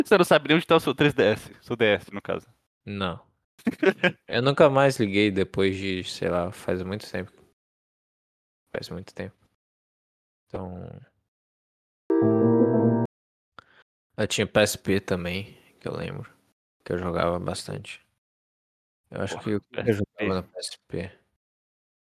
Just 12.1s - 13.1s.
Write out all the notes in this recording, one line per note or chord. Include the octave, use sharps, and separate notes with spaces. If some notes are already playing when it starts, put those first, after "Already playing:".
Already playing: E4 G4 A#4
A2 A3
A#2 A#3
B2 B3
A3
A#2 A#3